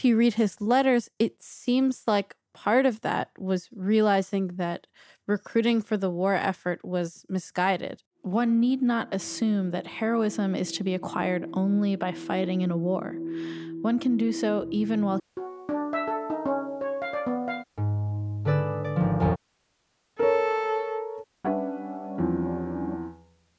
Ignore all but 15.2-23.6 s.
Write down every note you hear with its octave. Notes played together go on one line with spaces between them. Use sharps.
F#4
D4
E5
A4
D#4
C#4
C#5
F5
D5
B3
F5
G#2
D3 G#4 B4 D5 E6
D5
G#1 F3
E1 B1 F2 C#4
A4 A#4 C#5
G3 C#4 D4 B4 E5 F#5
E2 F3 C4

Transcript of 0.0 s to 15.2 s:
you read his letters, it seems like part of that was realizing that recruiting for the war effort was misguided. One need not assume that heroism is to be acquired only by fighting in a war. One can do so even while